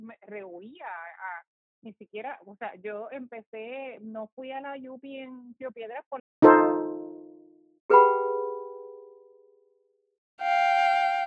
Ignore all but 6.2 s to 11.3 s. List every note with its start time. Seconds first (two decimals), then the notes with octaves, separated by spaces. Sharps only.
6.42 D#4 F4 A4 C5
7.90 G4 G#4 B4 F#5 G5 B5
10.41 F5 G5